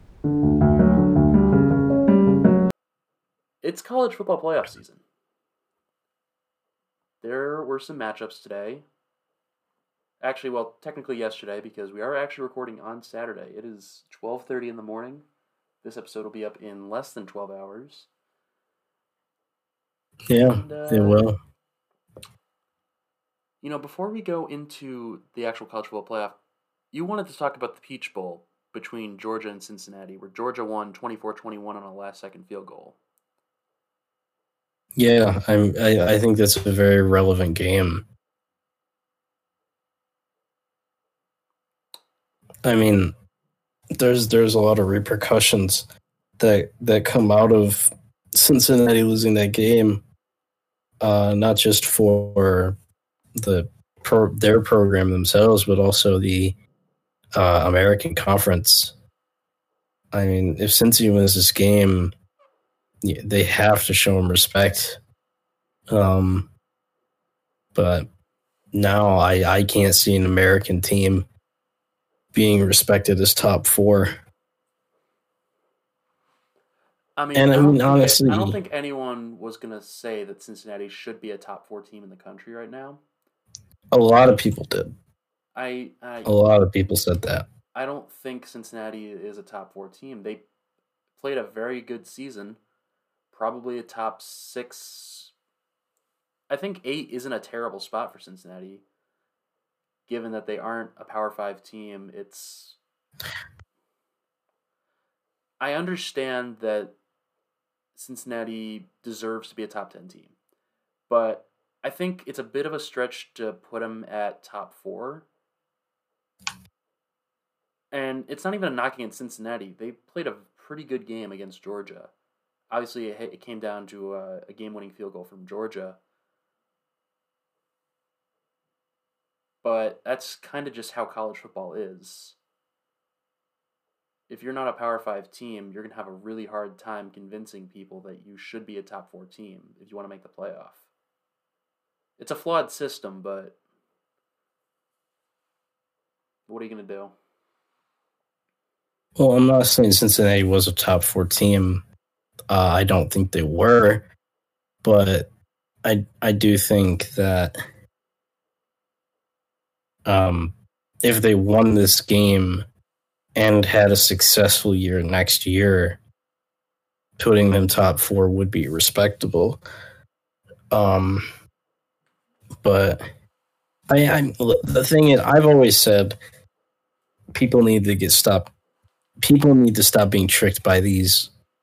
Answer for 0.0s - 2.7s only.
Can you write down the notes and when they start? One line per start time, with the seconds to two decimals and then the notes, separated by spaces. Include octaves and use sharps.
0.24 D3
0.43 D2
0.61 D2
0.79 F#3
0.97 D3
1.16 D2
1.34 G3
1.52 C#3
1.71 C#3
1.90 C#4
2.08 G3
2.27 C#3
2.44 F#3